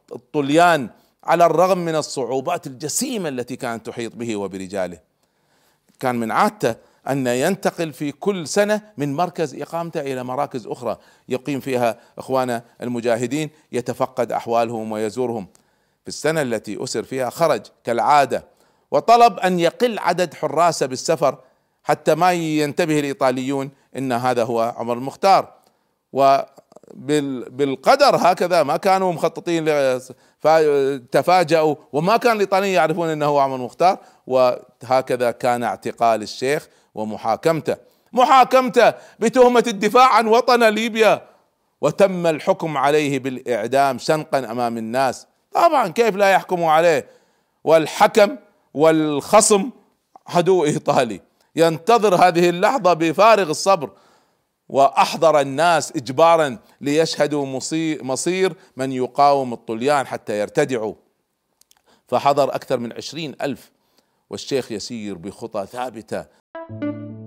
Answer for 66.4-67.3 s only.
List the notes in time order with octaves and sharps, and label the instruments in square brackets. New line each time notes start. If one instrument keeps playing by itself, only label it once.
[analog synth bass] E4
[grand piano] A2
[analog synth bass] D4
[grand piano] A3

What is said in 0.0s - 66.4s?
الطليان على الرغم من الصعوبات الجسيمة التي كانت تحيط به وبرجاله. كان من عادته أن ينتقل في كل سنة من مركز إقامته إلى مراكز أخرى. يقيم فيها إخوانه المجاهدين يتفقد أحوالهم ويزورهم. في السنة التي أسر فيها خرج كالعادة وطلب أن يقل عدد حراسه بالسفر حتى ما ينتبه الإيطاليون إن هذا هو عمر المختار. وبالقدر هكذا ما كانوا مخططين تفاجأوا وما كان الايطاليين يعرفون هو عمر المختار وهكذا كان اعتقال الشيخ ومحاكمته. محاكمته بتهمة الدفاع عن وطن ليبيا وتم الحكم عليه بالإعدام شنقا أمام الناس. طبعا كيف لا يحكموا عليه؟ والحكم والخصم عدو إيطالي. ينتظر هذه اللحظة بفارغ الصبر وأحضر الناس اجبارا ليشهدوا مصير من يقاوم الطليان حتى يرتدعوا. فحضر أكثر من عشرين ألف والشيخ يسير بخطى ثابتة